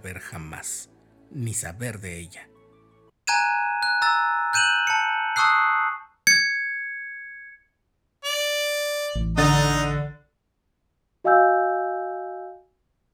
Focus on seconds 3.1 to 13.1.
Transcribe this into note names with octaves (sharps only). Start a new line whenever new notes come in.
G#5 A#5 F#6 G#6 D#7 E7
F#6
A#5 E6 A6
F#6 G6 D#7 E7 F#7
A5 C#7
A5 C#6 D#6 E6 F#6 C7
G#6 C#7
D5
A1
D3 D#4 D#5 A6
F#4 D#5 F5 G#5 E6 G6